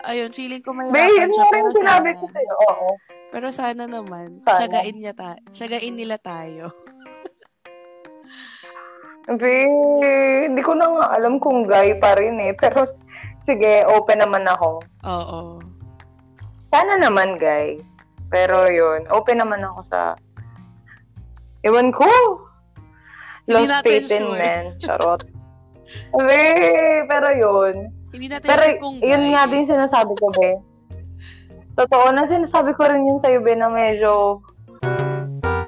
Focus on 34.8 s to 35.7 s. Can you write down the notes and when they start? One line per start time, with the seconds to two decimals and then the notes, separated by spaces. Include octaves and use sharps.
34.83 C3 E3 G3 F#4
34.99 C#3
35.43 F2 B3 G4 A#4